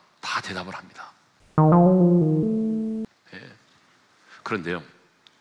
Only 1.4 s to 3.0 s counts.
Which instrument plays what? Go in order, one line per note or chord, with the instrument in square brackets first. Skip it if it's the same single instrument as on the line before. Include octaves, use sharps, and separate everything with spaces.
[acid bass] D#3
F3
F#3
F3
D#3
A3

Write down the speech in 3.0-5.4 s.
예. 그런데요,